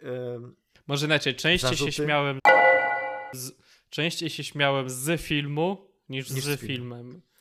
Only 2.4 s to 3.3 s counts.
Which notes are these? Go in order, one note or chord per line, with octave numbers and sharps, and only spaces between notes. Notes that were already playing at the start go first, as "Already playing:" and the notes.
C5 F5 G#5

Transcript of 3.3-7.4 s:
z, częściej się śmiałem z filmu niż, niż z, z filmem.